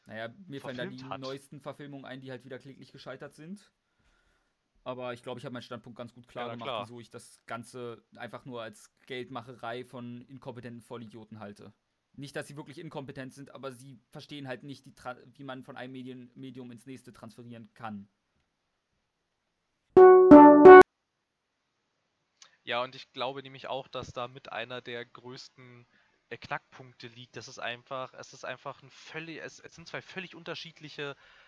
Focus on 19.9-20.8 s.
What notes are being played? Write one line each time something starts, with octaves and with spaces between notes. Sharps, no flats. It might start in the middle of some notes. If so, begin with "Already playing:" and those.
F#4
D4
F#4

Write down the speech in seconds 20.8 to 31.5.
Ja, und ich glaube nämlich auch, dass da mit einer der größten äh, Knackpunkte liegt. Das ist einfach, es ist einfach ein völlig, es, es sind zwei völlig unterschiedliche